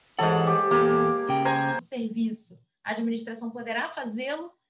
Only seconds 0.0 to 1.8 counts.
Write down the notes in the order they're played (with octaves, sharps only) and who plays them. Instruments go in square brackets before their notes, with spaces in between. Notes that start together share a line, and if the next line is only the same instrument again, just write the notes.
[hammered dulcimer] G#2 A4 [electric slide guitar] E3 C#5 F#5
[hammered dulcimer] G4
[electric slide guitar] E2 G4 A4 [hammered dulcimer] A#3
[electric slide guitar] C#3 G5
[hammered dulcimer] C5 G#5 A#5